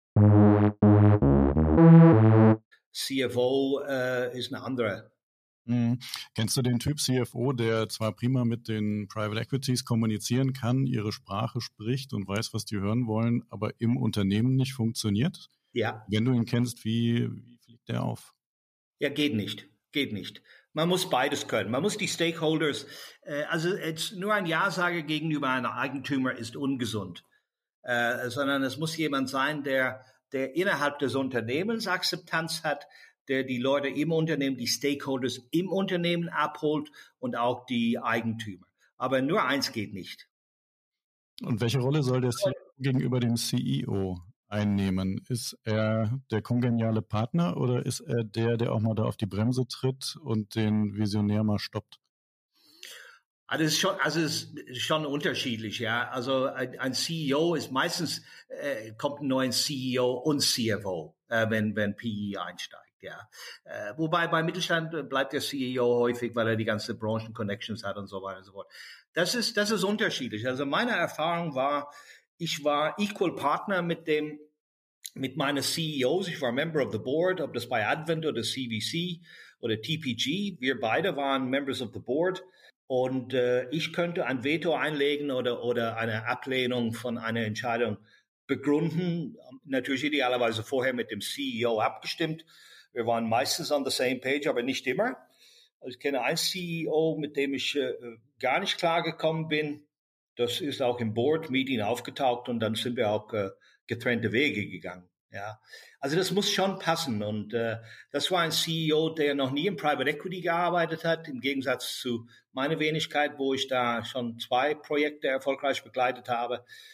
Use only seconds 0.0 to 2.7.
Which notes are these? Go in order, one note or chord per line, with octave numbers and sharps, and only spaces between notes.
G#2
G#2
C#2
D#2
E3
A2